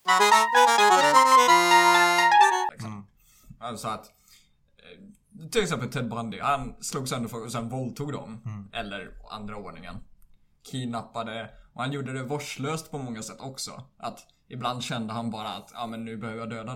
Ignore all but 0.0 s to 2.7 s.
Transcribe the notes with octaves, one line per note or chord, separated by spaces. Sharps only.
F#3 F#4 B5
G#3 G#4
A3 A4 A#5
B3 B4 G#5
A#3 A#4
G#3 G#4 G#5
F#3 F#4
C#4
D3 D4 A#5
C4
C6
C4
B3 C6
F3 F4 B5
A#5
A5
A#5
G#5
G4 A5
F#4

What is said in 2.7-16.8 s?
liksom. Alltså att eh, till exempel Ted Bundy, han slog sönder folk och sen våldtog dem. Eller andra ordningen. Kidnappade. Och han gjorde det vårdslöst på många sätt också. Att ibland kände han bara att, ja men nu behöver jag döda